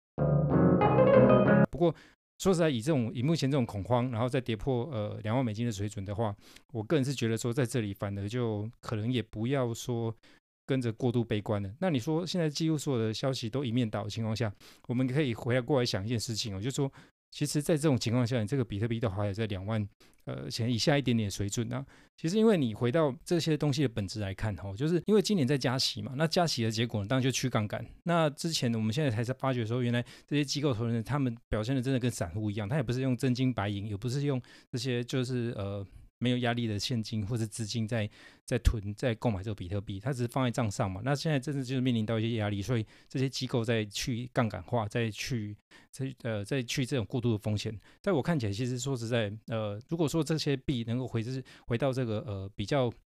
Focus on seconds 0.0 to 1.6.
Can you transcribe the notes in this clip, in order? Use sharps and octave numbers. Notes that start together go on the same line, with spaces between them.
D2 C#3 F3
F2 C3 D#3 F#3
C2 C3 D#3 G#4
C5
C#5
C2 B2 G#3 C5
D#5
C#3 F3 G#3